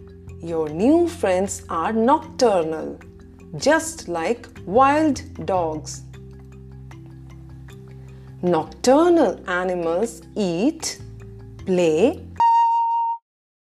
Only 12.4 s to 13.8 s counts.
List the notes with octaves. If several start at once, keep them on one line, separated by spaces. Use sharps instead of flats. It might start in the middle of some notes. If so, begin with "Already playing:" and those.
Already playing: A#5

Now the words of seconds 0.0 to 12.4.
Your new friends are nocturnal just like wild dogs. Nocturnal animals eat play